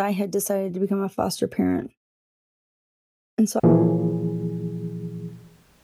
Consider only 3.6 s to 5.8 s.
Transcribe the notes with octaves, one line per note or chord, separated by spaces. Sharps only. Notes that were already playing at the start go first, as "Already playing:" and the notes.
A#2 E3 F3 G#4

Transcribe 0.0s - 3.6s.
I had decided to become a foster parent. And so